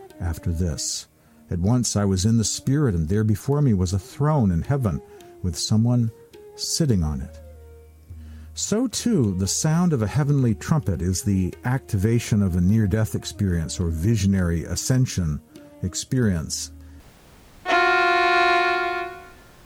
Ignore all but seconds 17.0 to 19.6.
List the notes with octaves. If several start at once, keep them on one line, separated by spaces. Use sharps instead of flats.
F4 F#4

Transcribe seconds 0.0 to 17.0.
after this. At once I was in the Spirit, and there before me was a throne in heaven with someone sitting on it. So, too, the sound of a heavenly trumpet is the activation of a near death experience or visionary ascension experience.